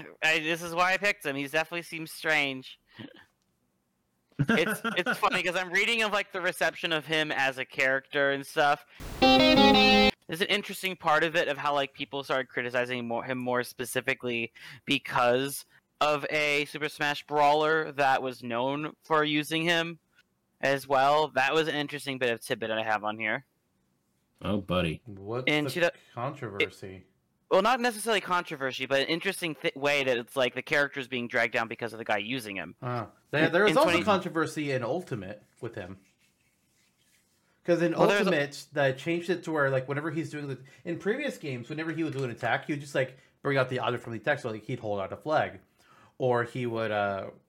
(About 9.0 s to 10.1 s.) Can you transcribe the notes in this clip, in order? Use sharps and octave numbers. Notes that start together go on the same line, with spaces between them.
C4 G4
D#4
G#3 C#4
C4
G#3